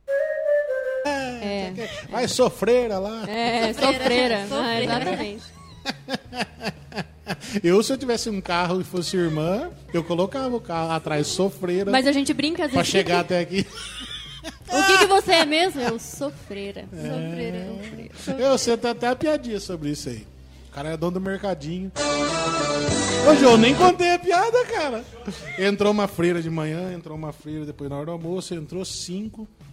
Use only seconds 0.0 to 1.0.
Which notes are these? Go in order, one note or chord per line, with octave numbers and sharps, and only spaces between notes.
C#5
D#5
D5
C5
C5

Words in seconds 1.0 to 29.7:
É, quê. Vai sofreira lá. É, Sofreira. sofreira. Ah, Sofreira. exatamente. Eu, se eu tivesse um carro e fosse irmã, eu colocava o carro atrás sofreira Mas a gente brinca às pra vezes. chegar até aqui. O que, que você é mesmo? Eu sou freira. Sofrer. Eu sei até até a piadinha sobre isso aí. O cara é dono do mercadinho. Ô, João, nem contei a piada, cara. Entrou uma freira de manhã, entrou uma freira depois na hora do almoço, entrou cinco.